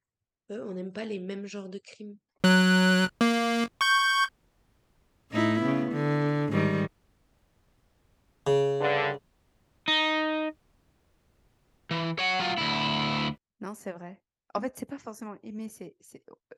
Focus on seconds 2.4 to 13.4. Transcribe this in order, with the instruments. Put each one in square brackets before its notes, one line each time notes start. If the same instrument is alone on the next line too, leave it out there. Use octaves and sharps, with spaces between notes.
[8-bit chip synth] F#3 F#6
A#3
C#6 G6
[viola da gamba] A2 D#4 E4
C#3 B3
D3
G#2 D#3 G3
[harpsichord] C#3
[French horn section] G2 D3
[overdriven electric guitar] D#4
E3
C#5 F#5
F#3 F4
D2 E4